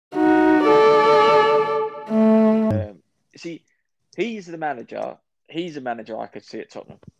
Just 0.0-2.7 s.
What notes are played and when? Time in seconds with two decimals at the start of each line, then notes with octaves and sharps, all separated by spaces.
0.16 D#4 F#4
0.65 A4 D5
2.09 A3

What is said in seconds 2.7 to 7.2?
Um, see, he's the manager. He's a manager I could see at Tottenham.